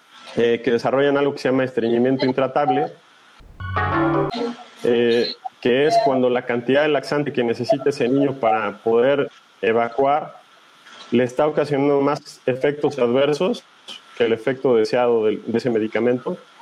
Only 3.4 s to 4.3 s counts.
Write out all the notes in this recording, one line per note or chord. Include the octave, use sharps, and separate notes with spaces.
F#2 C#6 F#6
D3 F#4 G#4 A4 D#5 D6
A3 E4 F4 C#5 G5 C#6
G4 B4 D#5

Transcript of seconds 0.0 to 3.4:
eh, que desarrollan algo que se llama estreñimiento intratable,